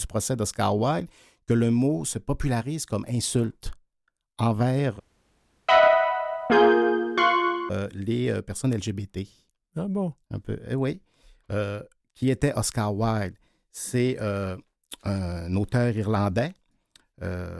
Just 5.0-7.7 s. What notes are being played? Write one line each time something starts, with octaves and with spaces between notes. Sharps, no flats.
D#5 E5 F#5 B5
A#3 F4 G#4 G6
F4 C6 C#6 F#6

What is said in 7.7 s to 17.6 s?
euh, les euh, personnes LGBT. Ah bon? Un peu, eh oui. Euh, qui était Oscar Wilde? C'est un auteur irlandais,